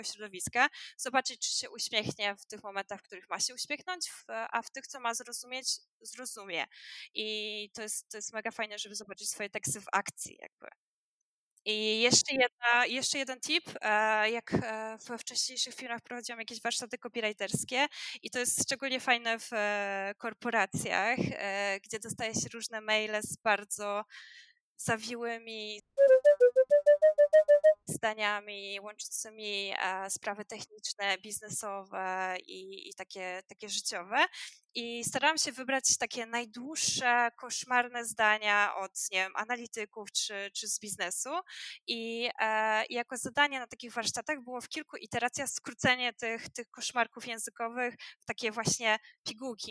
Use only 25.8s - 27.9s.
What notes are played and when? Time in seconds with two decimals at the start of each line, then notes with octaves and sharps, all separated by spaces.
25.98 C#5
26.08 C5
26.25 D5
26.41 B4
26.56 C5
26.71 D5
26.87 D5
27.02 D#5
27.18 D5
27.33 D#5
27.49 D5
27.64 D#5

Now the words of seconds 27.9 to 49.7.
zdaniami łączącymi e, sprawy techniczne, biznesowe i, i, takie, takie życiowe. I starałam się wybrać takie najdłuższe, koszmarne zdania od nie wiem, analityków czy, czy z biznesu. I, e, jako zadanie na takich warsztatach było w kilku iteracjach skrócenie tych, tych koszmarków językowych w takie właśnie pigułki